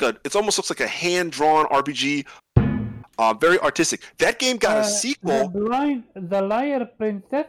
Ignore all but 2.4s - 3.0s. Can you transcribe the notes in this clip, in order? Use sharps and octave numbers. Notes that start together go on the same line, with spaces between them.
A2 G#3 B3